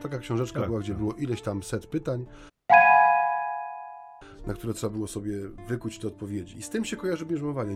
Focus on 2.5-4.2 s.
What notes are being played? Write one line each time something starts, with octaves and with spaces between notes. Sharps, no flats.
F5 F#5 G#5 B5 G#6 D#7